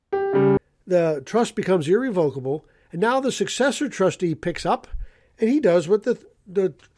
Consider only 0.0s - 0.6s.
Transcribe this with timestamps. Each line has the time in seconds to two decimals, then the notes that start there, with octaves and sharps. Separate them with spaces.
0.13 G4
0.33 C#3 G3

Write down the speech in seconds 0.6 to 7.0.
the trust becomes irrevocable, and now the successor trustee picks up and he does what the, the